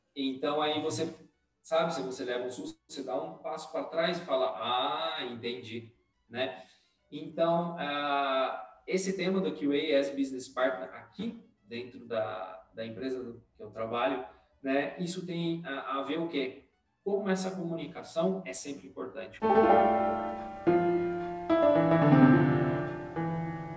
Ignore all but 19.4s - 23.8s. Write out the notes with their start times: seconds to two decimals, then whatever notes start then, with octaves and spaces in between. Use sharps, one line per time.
19.42 A3 A4
19.50 G4
19.55 A3 A4
19.63 F4
19.69 G3 G4
20.67 F3 F4
21.50 E4
21.62 D4
21.75 E3 E4
21.91 E3 E4
22.02 D3 D4
22.12 C3 C4
22.22 C3 C4
22.33 F3
23.16 E3